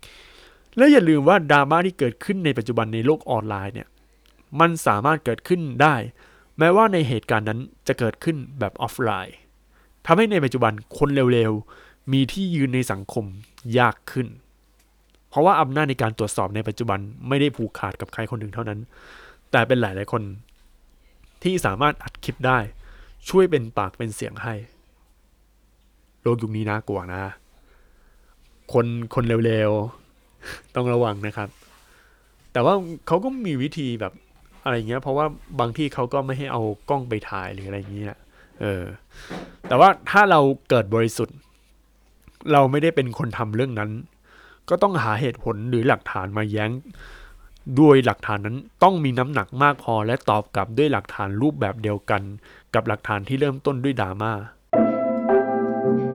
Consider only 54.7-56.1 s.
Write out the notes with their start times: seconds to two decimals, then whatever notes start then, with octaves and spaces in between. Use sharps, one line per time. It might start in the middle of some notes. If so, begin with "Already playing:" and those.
54.73 A#2 A3 C4 E4 E5
55.29 G4 G5
55.84 C3 G3 A#3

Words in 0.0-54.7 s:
และอย่าลืมว่าดราม่าที่เกิดขึ้นในปัจจุบันในโลกออนไลน์เนี่ยมันสามารถเกิดขึ้นได้แม้ว่าในเหตุการณ์นั้นจะเกิดขึ้นแบบออฟไลน์ทำให้ในปัจจุบันคนเร็วๆ มีที่ยืนในสังคมยากขึ้นเพราะว่าอำนาจในการตรวจสอบในปัจจุบันไม่ได้ผูกขาดกับใครคนหนึ่งเท่านั้นแต่เป็นหลายๆคนที่สามารถอัดคลิปได้ช่วยเป็นปากเป็นเสียงให้โลกยุคนี้น่ากลัวนะคนคนเร็วๆต้องระวังนะครับแต่ว่าเขาก็มีวิธีแบบอะไรเงี้ย เพราะว่าบางที่เขาก็ไม่ให้เอากล้องไปถ่ายหรืออะไรเงี้ยเออแต่ว่าถ้าเราเกิดบริสุทธิ์เราไม่ได้เป็นคนทำเรื่องนั้นก็ต้องหาเหตุผลหรือหลักฐานมาแย้งด้วยหลักฐานนั้นต้องมีน้ำหนักมากพอและตอบกลับด้วยหลักฐานรูปแบบเดียวกันกับหลักฐานที่เริ่มต้นด้วยดราม่า